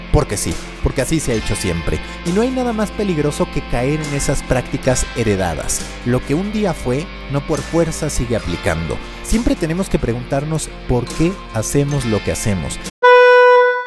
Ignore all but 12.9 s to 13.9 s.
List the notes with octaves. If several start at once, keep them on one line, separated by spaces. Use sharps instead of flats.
B4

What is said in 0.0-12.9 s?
Porque sí, porque así se ha hecho siempre. Y no hay nada más peligroso que caer en esas prácticas heredadas. Lo que un día fue, no por fuerza sigue aplicando. Siempre tenemos que preguntarnos por qué hacemos lo que hacemos.